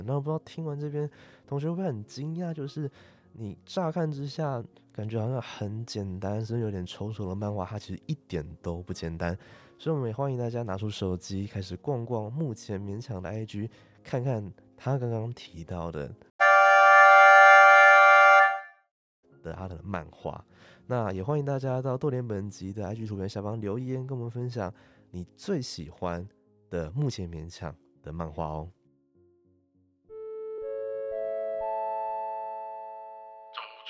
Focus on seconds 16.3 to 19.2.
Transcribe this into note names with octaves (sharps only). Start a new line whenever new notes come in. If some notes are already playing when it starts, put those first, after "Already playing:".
D5 F5 G5